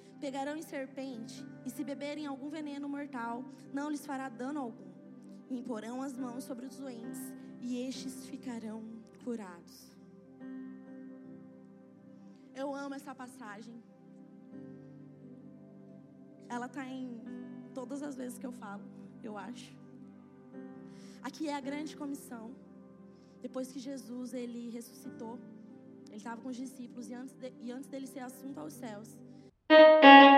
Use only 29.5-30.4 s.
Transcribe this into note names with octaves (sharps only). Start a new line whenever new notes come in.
D#4
C#4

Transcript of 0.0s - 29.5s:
Pegarão em serpente, e se beberem algum veneno mortal, não lhes fará dano algum. E imporão as mãos sobre os doentes e estes ficarão curados. Eu amo essa passagem. Ela está em todas as vezes que eu falo, eu acho. Aqui é a grande comissão. Depois que Jesus ele ressuscitou, ele estava com os discípulos e antes, de, e antes dele ser assunto aos céus,